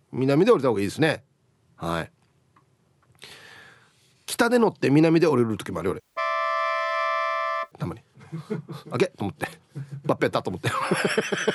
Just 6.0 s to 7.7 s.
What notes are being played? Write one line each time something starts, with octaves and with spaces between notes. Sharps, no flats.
D5 E5 C6 D6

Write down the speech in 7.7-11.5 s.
たまに。あけと思って。バッペったと思って。